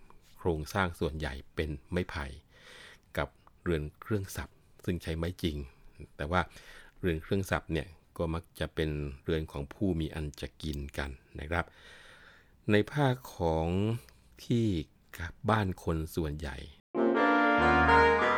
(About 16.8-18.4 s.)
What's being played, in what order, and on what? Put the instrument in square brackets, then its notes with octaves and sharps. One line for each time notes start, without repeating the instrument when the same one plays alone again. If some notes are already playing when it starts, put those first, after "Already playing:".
[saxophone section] C3 [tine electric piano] A#3 C#4 F4
[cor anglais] A#3 [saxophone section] D4 [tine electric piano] A4 B4
[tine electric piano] D#2 C#4 [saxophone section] B3 F4
[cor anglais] G#3 [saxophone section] A#4
[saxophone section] B2 [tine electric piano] D6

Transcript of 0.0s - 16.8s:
โครงสร้างส่วนใหญ่เป็นไม้ไผ่กับเรือนเครื่องสับซึ่งใช้ไม้จริงแต่ว่าเรือนเครื่องสับเนี่ยก็มักจะเป็นเรือนของผู้มีอันจะกินกันนะครับในภาคของที่บ้านคนส่วนใหญ่